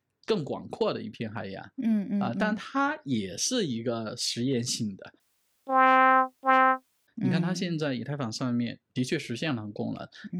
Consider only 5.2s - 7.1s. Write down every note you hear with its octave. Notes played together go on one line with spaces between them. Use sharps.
C4
C4